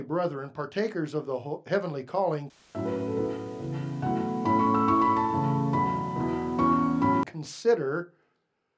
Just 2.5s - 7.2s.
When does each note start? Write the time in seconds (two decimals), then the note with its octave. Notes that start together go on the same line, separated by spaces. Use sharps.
2.75 A2 F#3 C#4 E4 E5
2.85 B4
2.96 B4
3.07 A4
3.17 B2 B3 E4 B4
3.60 C#3 E3 B3
4.02 B2 F#3 A3 E4 F#5
4.45 A2 A3 C#4 E4 B5
4.59 C#6
4.74 E6
4.88 A2 A3 E4 C#6
5.02 B5
5.17 A5
5.30 C#3 E3 A3
5.73 E2 B2 F#3 B5
6.16 E2 B2 B3 E4
6.58 E2 E3 C#4 C#6
7.01 A2 F#3 C#4 E4 B5